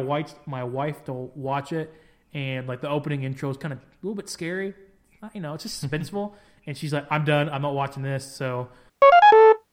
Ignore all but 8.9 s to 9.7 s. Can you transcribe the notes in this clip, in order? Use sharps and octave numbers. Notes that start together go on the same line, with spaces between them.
C#5
F5
G#5
A4